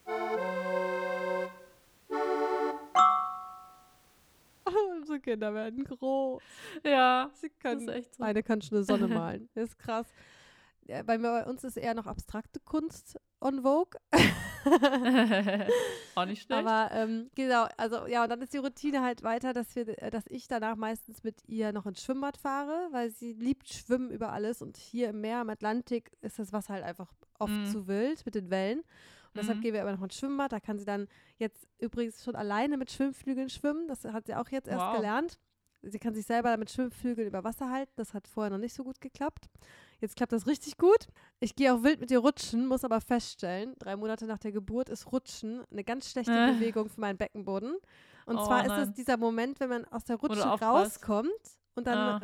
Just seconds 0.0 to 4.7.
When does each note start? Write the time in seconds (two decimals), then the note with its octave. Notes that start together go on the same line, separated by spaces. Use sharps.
0.07 A3 F4 A4 F#5
0.36 F#3 C5
2.11 D4 F#4 A4
2.95 F#5 C#6 D6 E6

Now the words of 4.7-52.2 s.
unsere Kinder werden groß. ja, Sie das können, ist echt so. eine kann schon eine Sonne malen. Das ist krass. Bei uns ist eher noch abstrakte Kunst on Vogue. Auch nicht schlecht. Aber ähm, genau, also ja, und dann ist die Routine halt weiter, dass wir, äh, dass ich danach meistens mit ihr noch ins Schwimmbad fahre, weil sie liebt Schwimmen über alles und hier im Meer, im Atlantik, ist das Wasser halt einfach oft Mhm. zu wild mit den Wellen. Und deshalb Mhm. gehen wir aber noch ins Schwimmbad. Da kann sie dann jetzt übrigens schon alleine mit Schwimmflügeln schwimmen. Das hat sie auch jetzt erst Wow. gelernt. Sie kann sich selber mit Schwimmflügeln über Wasser halten. Das hat vorher noch nicht so gut geklappt. Jetzt klappt das richtig gut. Ich gehe auch wild mit ihr rutschen, muss aber feststellen, drei Monate nach der Geburt ist Rutschen eine ganz schlechte Äh. Bewegung für meinen Beckenboden. Und Oh, zwar ist nein. es dieser Moment, wenn man aus der Rutsche rauskommt und dann Ah.